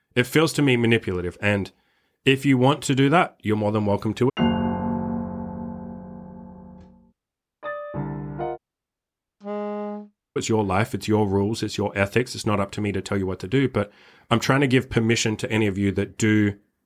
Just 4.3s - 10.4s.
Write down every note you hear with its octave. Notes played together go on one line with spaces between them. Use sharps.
F#1 D#2 F#4 F#6 C7 F7
D5 D#6 A6
C2 D3
F4 A#4 D#5 F#5
G#3